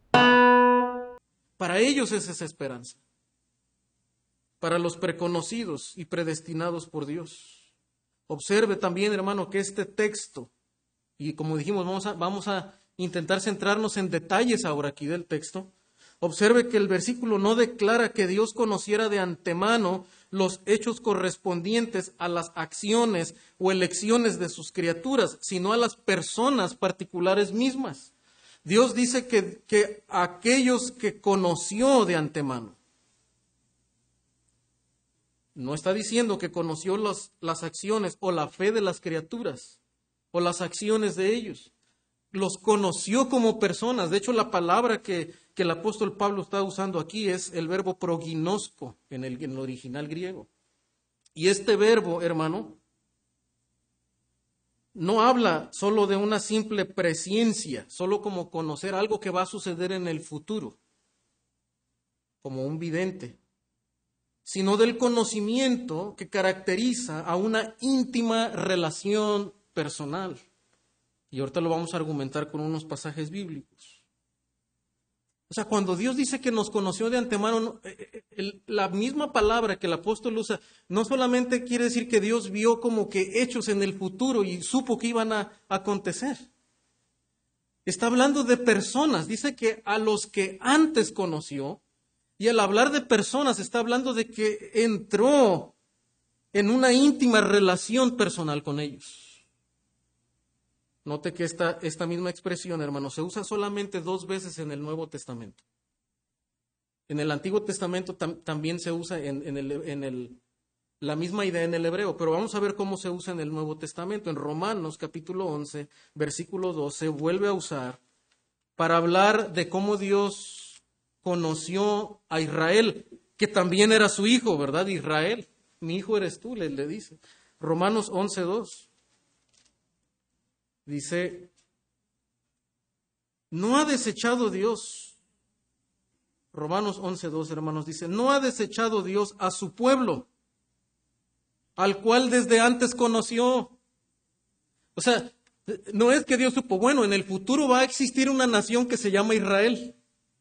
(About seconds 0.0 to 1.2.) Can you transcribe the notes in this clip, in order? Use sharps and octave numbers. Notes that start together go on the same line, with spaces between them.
B3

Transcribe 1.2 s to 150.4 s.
Para ellos es esa esperanza. Para los preconocidos y predestinados por Dios. Observe también, hermano, que este texto, y como dijimos, vamos a, vamos a intentar centrarnos en detalles ahora aquí del texto, Observe que el versículo no declara que Dios conociera de antemano los hechos correspondientes a las acciones o elecciones de sus criaturas, sino a las personas particulares mismas. Dios dice que, que aquellos que conoció de antemano. No está diciendo que conoció las acciones o la fe de las criaturas o las acciones de ellos. Los conoció como personas. De hecho, la palabra que el apóstol Pablo está usando aquí es el verbo proginosco en el, en el original griego. Y este verbo, hermano, no habla solo de una simple presencia, solo como conocer algo que va a suceder en el futuro, como un vidente, sino del conocimiento que caracteriza a una íntima relación personal. Y ahorita lo vamos a argumentar con unos pasajes bíblicos. O sea, cuando Dios dice que nos conoció de antemano, eh, eh, la misma palabra que el apóstol usa, no solamente quiere decir que Dios vio como que hechos en el futuro y supo que iban a acontecer. Está hablando de personas. Dice que a los que antes conoció, Y al hablar de personas está hablando de que entró en una íntima relación personal con ellos. Note que esta, esta misma expresión, hermano, se usa solamente dos veces en el Nuevo Testamento. En el Antiguo Testamento también se usa en, el, en el, la misma idea en el hebreo, pero vamos a ver cómo se usa en el Nuevo Testamento. En Romanos capítulo 11, versículo 2, se vuelve a usar para hablar de cómo Dios conoció a Israel, que también era su hijo, ¿verdad? Israel, mi hijo eres tú, le, le dice. Romanos 11, 2. Dice, no ha desechado Dios. Romanos 11.2, hermanos, dice, no ha desechado Dios a su pueblo, al cual desde antes conoció. O sea, no es que Dios supo, bueno, en el futuro va a existir una nación que se llama Israel.